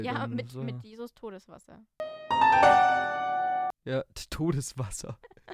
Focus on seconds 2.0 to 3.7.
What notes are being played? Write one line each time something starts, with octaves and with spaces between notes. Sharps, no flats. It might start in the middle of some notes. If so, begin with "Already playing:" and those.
Already playing: D#5
A#5
A5
G5
D5 F#5